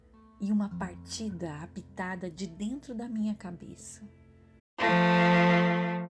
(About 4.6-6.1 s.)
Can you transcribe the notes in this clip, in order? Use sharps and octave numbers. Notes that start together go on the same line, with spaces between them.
F3 A3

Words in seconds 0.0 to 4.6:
e uma partida apitada de dentro da minha cabeça